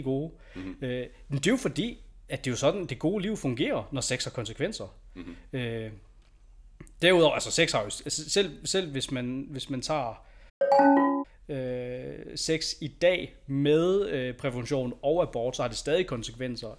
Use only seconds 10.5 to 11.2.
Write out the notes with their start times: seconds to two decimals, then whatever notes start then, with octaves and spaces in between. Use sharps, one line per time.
10.61 C#5
10.72 G#5
10.79 C#4 A5
10.97 F4